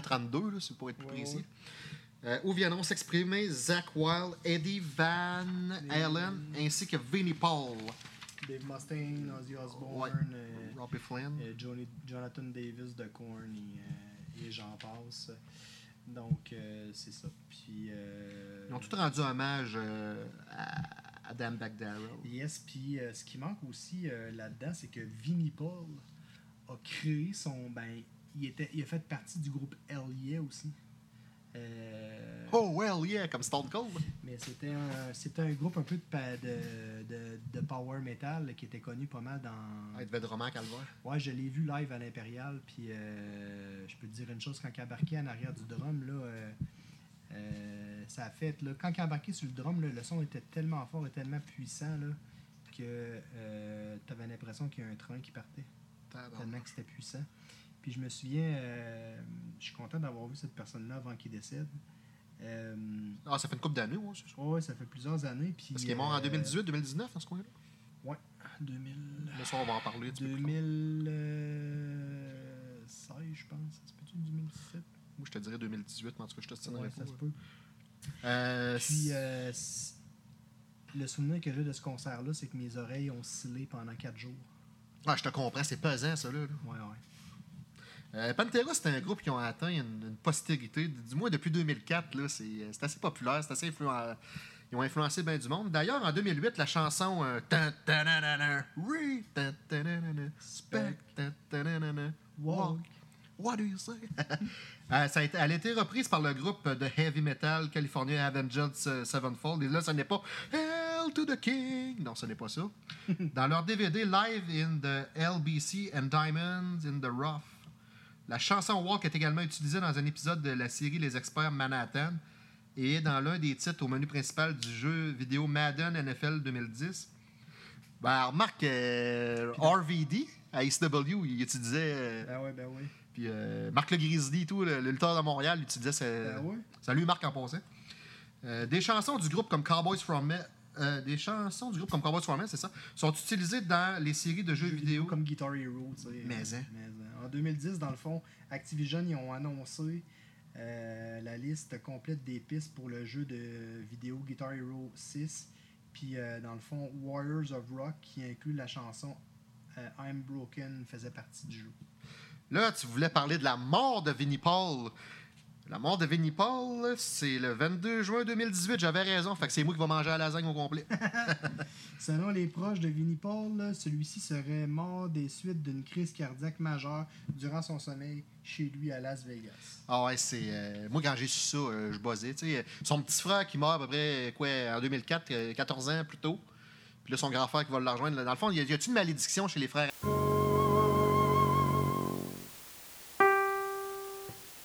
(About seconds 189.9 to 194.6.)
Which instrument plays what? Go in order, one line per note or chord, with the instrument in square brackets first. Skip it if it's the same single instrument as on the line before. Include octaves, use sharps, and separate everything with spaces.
[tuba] F#1 [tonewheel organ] F2 C#3 [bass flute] G#3 [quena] C6
[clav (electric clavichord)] G4